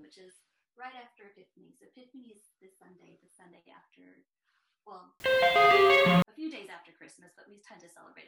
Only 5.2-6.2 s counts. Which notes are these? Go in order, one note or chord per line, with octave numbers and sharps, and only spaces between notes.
C5
F5
G#4
G4
C#5
F3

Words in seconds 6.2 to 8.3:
a few days after Christmas, but we tend to celebrate